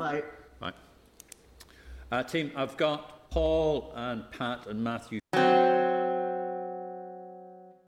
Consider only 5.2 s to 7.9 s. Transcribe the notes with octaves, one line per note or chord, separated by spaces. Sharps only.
F#3 C4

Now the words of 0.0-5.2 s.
Bye. Bye. Uh, team, I've got Paul and Pat and Matthew